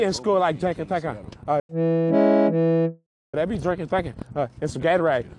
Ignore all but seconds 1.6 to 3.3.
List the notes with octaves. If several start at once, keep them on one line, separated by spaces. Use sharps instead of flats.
E3
G#3 C#4 E4
E3